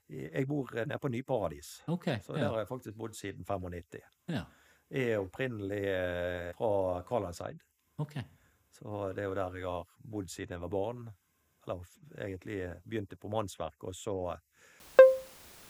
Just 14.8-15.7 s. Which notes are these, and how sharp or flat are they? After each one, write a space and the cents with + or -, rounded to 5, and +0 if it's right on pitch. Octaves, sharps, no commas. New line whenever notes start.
C5 +5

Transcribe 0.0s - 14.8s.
Jeg bor nede på Nyparadis, okay, så der ja. har jeg faktisk bodd siden 95. ja. Jeg er opprinnelig fra Kalandseid, Okay. så det er jo der jeg har bodd siden jeg var barn. Eller egentlig begynte på mannsverk, og så,